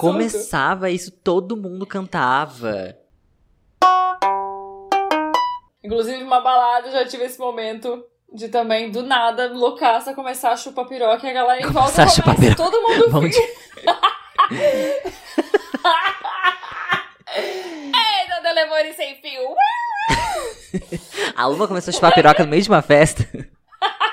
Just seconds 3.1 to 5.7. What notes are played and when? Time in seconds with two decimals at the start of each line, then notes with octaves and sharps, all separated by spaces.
3.82 F#4
4.22 G3
4.92 G4
5.11 D#4
5.34 B5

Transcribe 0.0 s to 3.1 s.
Começava isso, todo mundo cantava.